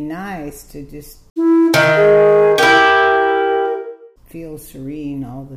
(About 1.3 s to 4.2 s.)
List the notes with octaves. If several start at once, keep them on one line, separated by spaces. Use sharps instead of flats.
E4
D#3 E5
G#4
E4 G4 A#4